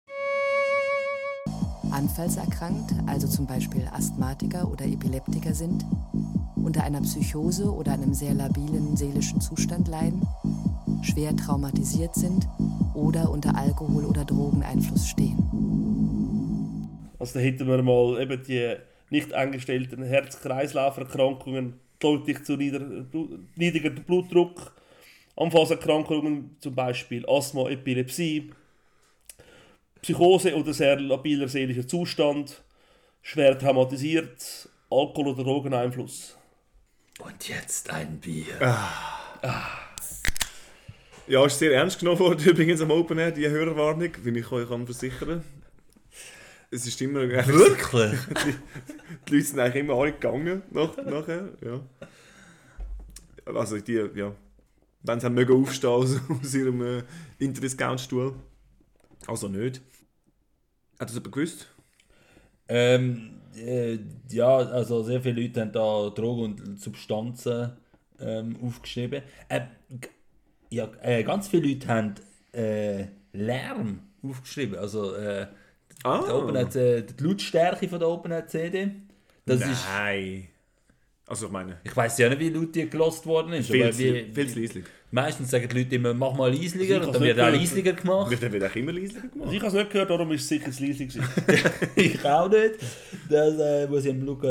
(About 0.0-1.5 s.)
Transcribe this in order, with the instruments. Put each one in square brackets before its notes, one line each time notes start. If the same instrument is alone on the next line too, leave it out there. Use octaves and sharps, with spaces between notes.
[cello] C#5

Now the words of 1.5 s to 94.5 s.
Anfallserkrankt, also zum Beispiel Asthmatiker oder Epileptiker sind, unter einer Psychose oder einem sehr labilen seelischen Zustand leiden, schwer traumatisiert sind oder unter Alkohol- oder Drogeneinfluss stehen. Also da hätten wir mal eben die nicht eingestellten Herz-Kreislauf-Erkrankungen, deutlich zu nieder, niedriger Blutdruck, Anfallserkrankungen, zum Beispiel Asthma, Epilepsie, Psychose oder sehr labiler seelischer Zustand, schwer traumatisiert, Alkohol- oder Drogeneinfluss. Und jetzt ein Bier. Ja, ist sehr ernst genommen worden übrigens am Open Air, die Hörerwarnung, wie ich euch kann versichern Es ist immer... Wirklich? die, die Leute sind eigentlich immer alle gegangen nach, nachher, ja. Also die, ja... Wenn sie haben mögen aufstehen aus, aus ihrem äh, Interdiscount-Stuhl. Also nicht. Hat das jemand gewusst? Ähm, äh, ja, also sehr viele Leute haben da Drogen und Substanzen ähm, aufgeschrieben. Äh, ja, äh, ganz viele Leute haben äh, Lärm aufgeschrieben. Also äh, Ah. der OpenNet, äh, die Lautstärke von der OpenNet CD. Das ist, Nein. Also ich meine... ich weiß ja nicht, wie laut die gelost worden ist. Viel aber wie, viel zu leislich. Meistens sagen die Leute immer, mach mal leisliger Ich und dann wird auch leisliger gemacht. Dann wird auch immer leislicher gemacht. Also ich habe es nicht gehört, darum ist es sicher zu gewesen. ich auch nicht. Das äh, muss ich dem Luca